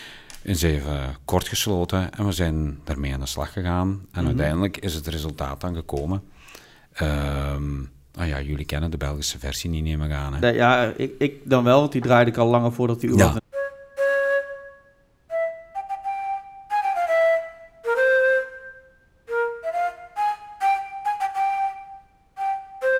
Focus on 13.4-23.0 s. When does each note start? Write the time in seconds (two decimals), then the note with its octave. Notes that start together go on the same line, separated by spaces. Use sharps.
13.54 C#5
13.98 C#5
15.31 E5
15.75 G5
15.89 G5
16.04 G5
16.71 G#5
16.83 G5
16.95 F5
17.08 E5
17.85 A#4
17.96 C5
19.29 A#4
19.64 E5
19.73 F5
20.17 G#5
20.61 G5
21.05 G#5
21.21 G5
21.35 G5
22.38 G5
22.82 C5